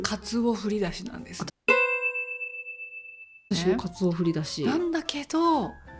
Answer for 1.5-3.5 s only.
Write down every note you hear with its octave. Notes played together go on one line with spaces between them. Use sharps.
B4 C5 E7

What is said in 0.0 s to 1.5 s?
かつお振り出しなんですね。